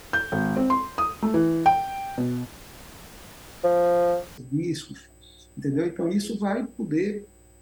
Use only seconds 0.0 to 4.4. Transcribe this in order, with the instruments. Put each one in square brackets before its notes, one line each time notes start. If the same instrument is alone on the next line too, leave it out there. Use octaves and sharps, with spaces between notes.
[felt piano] G6
G#1
C4
C6
D#6
A3
E3
G5
B2
[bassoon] F3